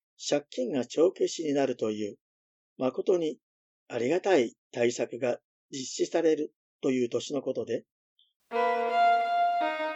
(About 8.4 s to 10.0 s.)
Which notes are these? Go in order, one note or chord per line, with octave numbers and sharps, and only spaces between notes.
A#3 B4
F5
F5
D#4